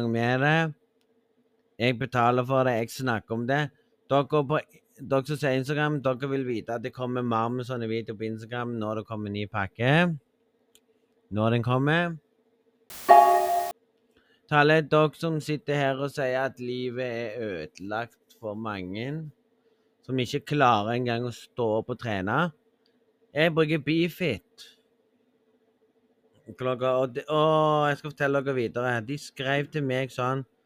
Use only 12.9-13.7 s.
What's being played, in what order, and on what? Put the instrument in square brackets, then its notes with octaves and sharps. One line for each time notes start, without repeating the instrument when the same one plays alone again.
[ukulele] F#4 D#5 F5 G#5